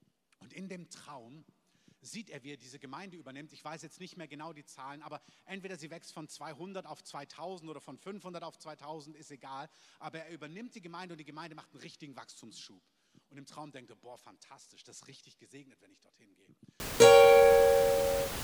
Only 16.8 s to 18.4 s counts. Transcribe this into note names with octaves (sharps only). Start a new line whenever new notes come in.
A#4 C#5 G5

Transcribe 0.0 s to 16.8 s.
Und in dem Traum sieht er, wie er diese Gemeinde übernimmt. Ich weiß jetzt nicht mehr genau die Zahlen, aber entweder sie wächst von 200 auf 2000 oder von 500 auf 2000, ist egal. Aber er übernimmt die Gemeinde und die Gemeinde macht einen richtigen Wachstumsschub. Und im Traum denkt er, boah, fantastisch, das ist richtig gesegnet, wenn ich dorthin gehe.